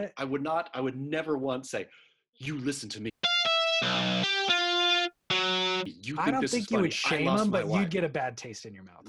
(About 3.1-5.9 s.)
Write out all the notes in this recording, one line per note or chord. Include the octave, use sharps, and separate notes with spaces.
F5
E5
B1
G4
F4
F#3